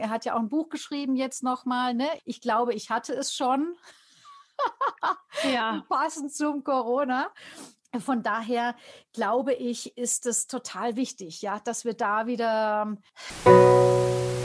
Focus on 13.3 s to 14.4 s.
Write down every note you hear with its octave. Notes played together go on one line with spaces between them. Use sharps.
B2 F#3 B3 B4